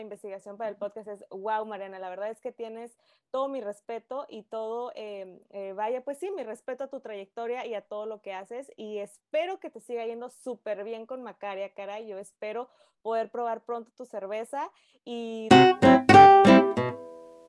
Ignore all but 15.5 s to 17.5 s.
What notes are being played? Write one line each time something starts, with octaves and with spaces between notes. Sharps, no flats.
C3 F#4
F#3 C4 E4
F#4
D3 G4
G3 C4 E4
B2